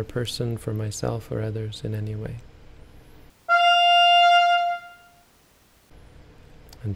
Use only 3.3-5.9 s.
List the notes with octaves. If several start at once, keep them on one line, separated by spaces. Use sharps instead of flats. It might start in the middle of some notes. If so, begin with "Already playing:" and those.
F5